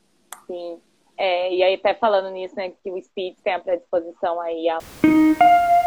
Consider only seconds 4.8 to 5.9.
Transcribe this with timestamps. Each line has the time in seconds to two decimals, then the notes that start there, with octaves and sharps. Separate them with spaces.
5.04 D#4
5.41 F5